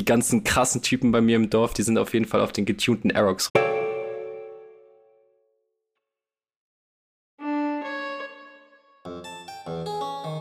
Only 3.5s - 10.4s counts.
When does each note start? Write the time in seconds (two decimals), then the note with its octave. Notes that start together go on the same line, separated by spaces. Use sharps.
3.55 F#4 A4 C#5 D5 F5 G5
7.40 D4
7.83 C#5
9.05 F2
9.24 A5
9.48 G5
9.67 E2
9.86 G#4
10.01 C#4
10.24 D#3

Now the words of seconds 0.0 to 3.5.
ganzen krassen Typen bei mir im Dorf, die sind auf jeden Fall auf den getunten Aerox